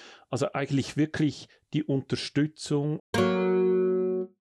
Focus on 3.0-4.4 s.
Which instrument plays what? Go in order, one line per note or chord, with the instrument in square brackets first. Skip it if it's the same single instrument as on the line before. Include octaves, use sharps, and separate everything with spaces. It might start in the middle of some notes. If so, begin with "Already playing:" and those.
[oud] F#3 A#3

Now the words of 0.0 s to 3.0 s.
Also eigentlich wirklich die Unterstützung,